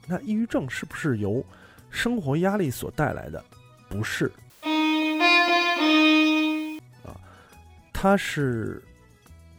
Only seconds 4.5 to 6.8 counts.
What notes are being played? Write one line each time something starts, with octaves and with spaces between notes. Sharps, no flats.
D#4
F4
F4
D#4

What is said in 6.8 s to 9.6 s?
啊，它是